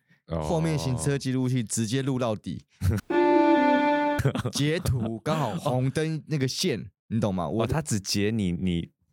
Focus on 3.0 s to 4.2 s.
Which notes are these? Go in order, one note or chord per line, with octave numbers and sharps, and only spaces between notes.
D4 F4
E4
C4